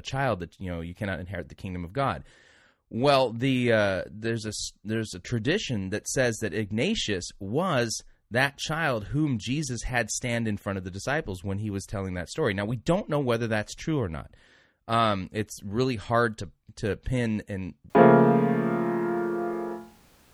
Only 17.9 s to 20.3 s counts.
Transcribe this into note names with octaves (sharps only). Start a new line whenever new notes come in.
C#3 F3 A3 A#3